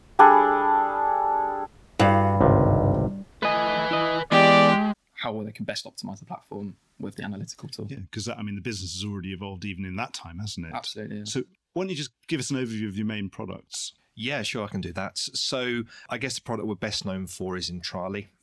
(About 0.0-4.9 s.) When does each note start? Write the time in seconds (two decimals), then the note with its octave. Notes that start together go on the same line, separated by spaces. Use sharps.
0.19 G3 D4 G#4 A4
1.99 G2 F#4 F5 F#5
2.41 G#1 C#2 C3
3.43 A3 B4 D#5 G#5
3.91 E4 D#5
4.32 E3 G#3 B3 G4 D5